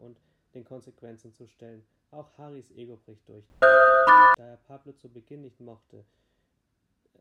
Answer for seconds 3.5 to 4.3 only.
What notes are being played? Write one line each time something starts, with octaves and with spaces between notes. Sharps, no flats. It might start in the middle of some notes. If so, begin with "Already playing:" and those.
C5 E5 D#6 F#6 G6
B5 D6 F#6 A6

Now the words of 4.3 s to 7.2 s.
da er Pablo zu Beginn nicht mochte.